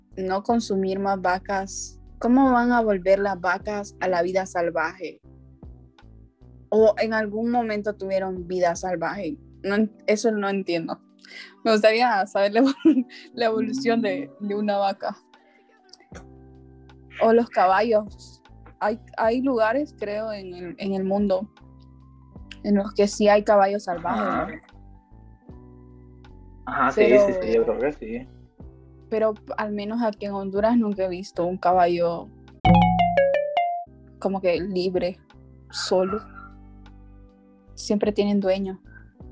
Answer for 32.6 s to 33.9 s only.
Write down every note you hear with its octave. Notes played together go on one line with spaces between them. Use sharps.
A1 A2 F3 F#5
G#5
F#5
F5
C#5
D5
F5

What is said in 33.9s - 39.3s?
como que libre, solo. Siempre tienen dueño.